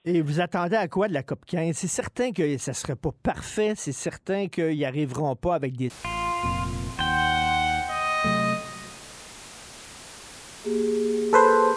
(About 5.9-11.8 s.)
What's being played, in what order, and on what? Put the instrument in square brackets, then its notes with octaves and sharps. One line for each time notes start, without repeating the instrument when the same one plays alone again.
[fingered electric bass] A1 [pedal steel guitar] F4
[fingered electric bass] F1 F2 A#2
[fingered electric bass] D#2 [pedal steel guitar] C5 G5 [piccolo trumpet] F#5
[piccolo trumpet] D#5
[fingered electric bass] C3 F#3 A3
[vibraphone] A#3 G4 G#4
[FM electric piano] A4 B4 C5